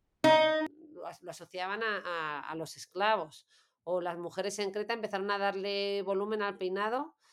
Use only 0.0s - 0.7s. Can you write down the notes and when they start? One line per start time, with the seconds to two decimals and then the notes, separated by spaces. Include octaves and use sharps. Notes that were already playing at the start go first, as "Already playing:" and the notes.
0.24 D#4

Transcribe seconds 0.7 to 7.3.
lo, asociaban a, los esclavos. O las mujeres en Creta empezaron a darle volumen al peinado